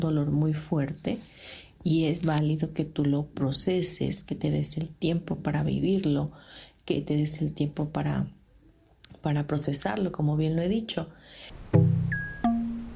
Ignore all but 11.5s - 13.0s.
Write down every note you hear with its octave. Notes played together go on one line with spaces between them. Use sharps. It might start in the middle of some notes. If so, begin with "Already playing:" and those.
G#2 C3 E3
G#6
A#3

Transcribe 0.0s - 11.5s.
dolor muy fuerte y es válido que tú lo proceses, que te des el tiempo para vivirlo, que te des el tiempo para, para procesarlo, como bien lo he dicho.